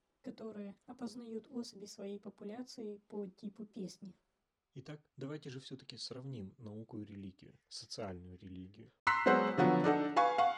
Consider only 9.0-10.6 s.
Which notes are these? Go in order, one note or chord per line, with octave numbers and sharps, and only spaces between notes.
A#5 C6 E6 F#6 B6 C7
F#3 G#3 B3 C5 F#5
D3 F3 F#3 B3
D4 D#4 A4 F#5
B4 F5 G#5 C#6
F5 F#5 C#6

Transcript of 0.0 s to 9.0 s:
которые опознают особи своей популяции по типу песни. Итак, давайте же все-таки сравним науку и религию, социальную религию.